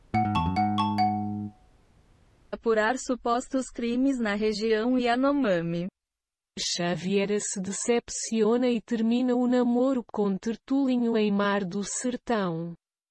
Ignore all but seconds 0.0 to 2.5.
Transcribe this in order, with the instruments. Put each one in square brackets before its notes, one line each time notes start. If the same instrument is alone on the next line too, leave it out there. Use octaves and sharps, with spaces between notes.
[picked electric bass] A2 [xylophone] F#5
[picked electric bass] G#2
[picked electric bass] E2 [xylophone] A5 C#6
[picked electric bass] F#2
[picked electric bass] G#2 [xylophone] F#5
[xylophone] A5 C#6
F#5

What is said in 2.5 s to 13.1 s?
apurar supostos crimes na região Yanomami. Xaviera se decepciona e termina o namoro com Tertulinho em Mar do Sertão.